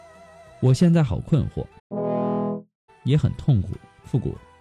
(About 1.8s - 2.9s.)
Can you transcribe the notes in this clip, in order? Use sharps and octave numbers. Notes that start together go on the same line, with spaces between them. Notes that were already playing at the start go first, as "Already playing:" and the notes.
B2 E3 G#3